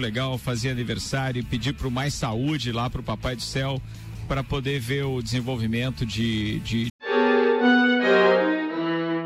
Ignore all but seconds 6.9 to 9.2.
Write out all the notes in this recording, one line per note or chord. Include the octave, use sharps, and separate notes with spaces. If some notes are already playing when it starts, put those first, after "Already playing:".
B3 G4 G#4 A#4 C#5 A5
B3 F#5
F#3 G4 A#4 C5 D#5 G#5
D#4
E3 E4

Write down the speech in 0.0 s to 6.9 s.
legal fazer aniversário e pedir pro mais saúde lá pro Papai do Céu, para poder ver o desenvolvimento de, de,